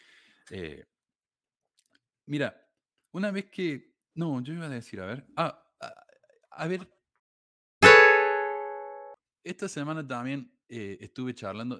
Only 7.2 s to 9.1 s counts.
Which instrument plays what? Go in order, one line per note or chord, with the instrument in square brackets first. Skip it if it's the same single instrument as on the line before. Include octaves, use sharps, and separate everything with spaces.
[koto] G#4 A4 B4 C#5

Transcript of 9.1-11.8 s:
esta semana también eh, estuve charlando.